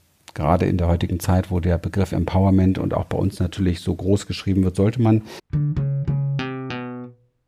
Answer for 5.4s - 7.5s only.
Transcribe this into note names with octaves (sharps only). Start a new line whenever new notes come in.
D3
C#3
C#3
C3
B2